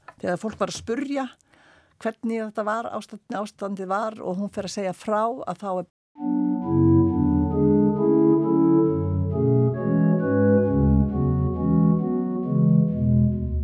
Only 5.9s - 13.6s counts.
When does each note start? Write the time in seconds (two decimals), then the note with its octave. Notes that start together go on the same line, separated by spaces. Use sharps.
6.18 F#3 B3 D4
6.63 F#2 C#3 F#3 B3 E4
7.08 E2 D3 F#3 B3 D4
7.52 D3 G#3 D4 G#4
7.97 D3 A3 C#4 E4 G#4
8.42 D3 F#3 C#4 E4 A4
8.86 F#2 D3 F#3
9.32 B2 A3 C#4 G#4
9.76 E3 G#3 C#4 F#4 C#5
10.21 G#2 G#3 C#4 F#4 B4
10.65 D2 C#3 G#3 C#4
11.10 E2 C#3 F#3 B3 F#4
11.56 E3 G#3 C#4 F#4
12.00 F#3 B3 F#4
12.44 C#3 E3 G#3
12.89 E2 B2 G#3
13.33 D2